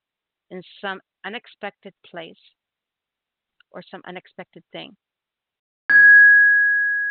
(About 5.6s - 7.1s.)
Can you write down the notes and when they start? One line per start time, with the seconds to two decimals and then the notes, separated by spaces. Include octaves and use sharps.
5.90 G#6